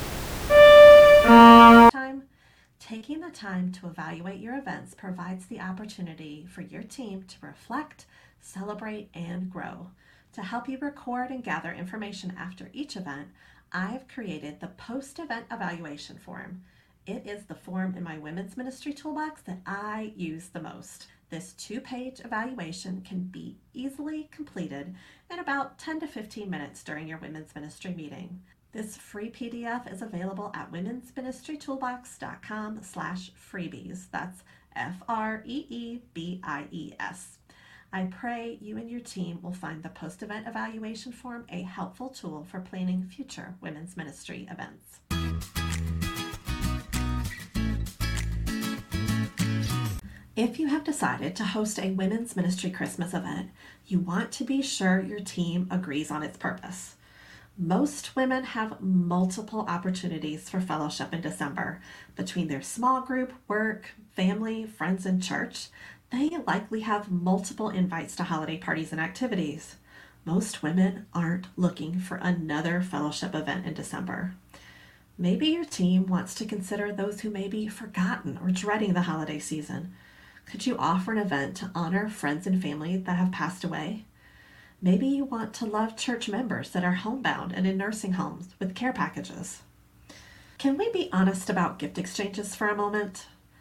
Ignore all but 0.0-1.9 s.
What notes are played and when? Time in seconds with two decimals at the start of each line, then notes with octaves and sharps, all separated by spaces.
0.52 D5
1.26 A#3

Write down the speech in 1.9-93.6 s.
time? Taking the time to evaluate your events provides the opportunity for your team to reflect, celebrate, and grow. To help you record and gather information after each event, I've created the post event evaluation form. It is the form in my women's ministry toolbox that I use the most. This two page evaluation can be easily completed in about 10 to 15 minutes during your women's ministry meeting. This free PDF is available at womensministrytoolbox.com slash freebies. That's F-R-E-E-B-I-E-S. I pray you and your team will find the post-event evaluation form a helpful tool for planning future women's ministry events. If you have decided to host a women's ministry Christmas event, you want to be sure your team agrees on its purpose. Most women have multiple opportunities for fellowship in December. Between their small group, work, family, friends, and church, they likely have multiple invites to holiday parties and activities. Most women aren't looking for another fellowship event in December. Maybe your team wants to consider those who may be forgotten or dreading the holiday season. Could you offer an event to honor friends and family that have passed away? Maybe you want to love church members that are homebound and in nursing homes with care packages. Can we be honest about gift exchanges for a moment?